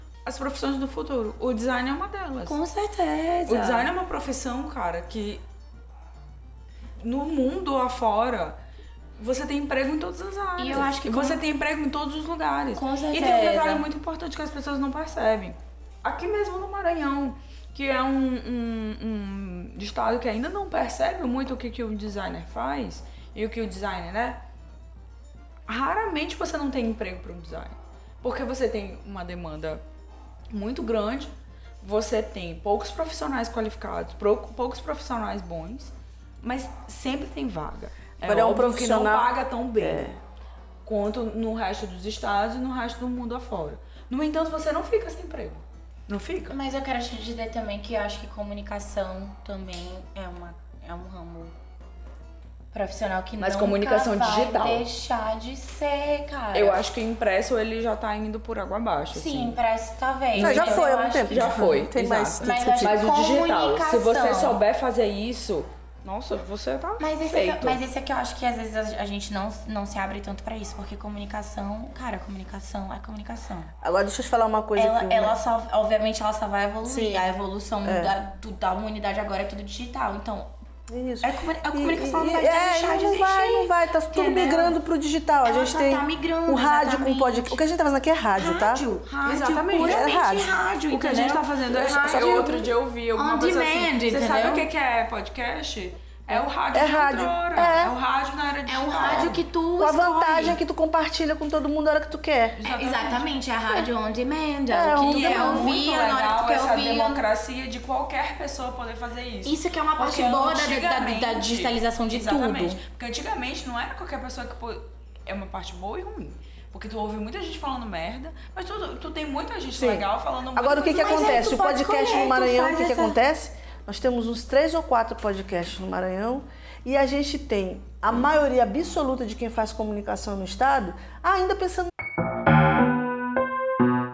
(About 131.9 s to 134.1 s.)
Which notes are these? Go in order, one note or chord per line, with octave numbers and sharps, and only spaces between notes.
C#7
A#1
D#2
B3
C5
B2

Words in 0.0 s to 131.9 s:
as profissões do futuro. O design é uma delas. Com certeza. O design é uma profissão, cara, que no mundo afora você tem emprego em todas as áreas. E eu acho que E você com- tem emprego em todos os lugares. Com E tem um certeza. detalhe muito importante que as pessoas não percebem. Aqui mesmo no Maranhão, que é um, um, um estado que ainda não percebe muito o que, que o designer faz e o que o designer é, raramente você não tem emprego para um designer. Porque você tem uma demanda muito grande, você tem poucos profissionais qualificados, pou- poucos profissionais bons, mas sempre tem vaga. É Agora é um óbvio profissional- que não paga tão bem. É. quanto no resto dos estados e no resto do mundo afora. No entanto, você não fica sem emprego. Não fica? Mas eu quero te dizer também que eu acho que comunicação também é, uma, é um ramo profissional que Mas nunca comunicação vai digital. deixar de ser, cara. Eu acho que impresso ele já tá indo por água abaixo. Sim, assim. impresso talvez. Ah, já mas foi há muito acho tempo. que Já foi, tem mais que Mas discutir. acho- Mas o digital, se você souber fazer isso, nossa, você tá Mas esse, feito. aqui, mas esse aqui eu acho que às vezes a, a gente não, não se abre tanto pra isso, porque comunicação, cara, comunicação é comunicação. Agora deixa eu te falar uma coisa Ela, aqui. ela só, obviamente, ela só vai evoluir. Sim. A evolução É. da, do- da humanidade agora é tudo digital. Então, Isso. é a comunicação E- não vai deixar é, de não existir. vai, não vai, tá tudo entendeu? migrando pro digital. a Ela gente só tem tá migrando, o rádio com exatamente. podcast. O que a gente tá fazendo aqui é rádio, tá? Rádio, rádio, Exatamente. É rádio. rádio, O que a gente entendeu? tá fazendo é Só- rádio. só que- Outro dia eu vi alguma On coisa assim. demand, Você sabe entendeu? o que que é podcast? É o rádio É de rádio. outrora. É. É. o rádio na era É um rádio que tu Com a escolhe. vantagem é que tu compartilha com todo mundo a hora que tu quer. É, exatamente, é a rádio on demand. É, É, o que tu é quer muito ouvir, na hora que tu quer essa ouvir. democracia de qualquer pessoa poder fazer isso. Isso que é uma parte Porque boa da, da, da, digitalização de Exatamente. tudo. Porque antigamente não era qualquer pessoa que pô- é uma parte boa e ruim. Porque tu ouve muita gente falando merda, mas tu, tu tem muita gente Sim. legal falando Agora o que que acontece? O podcast escolher, no Maranhão, o que que essa- acontece? Nós temos uns três ou quatro podcasts no Maranhão e a gente tem a maioria absoluta de quem faz comunicação no estado ainda pensando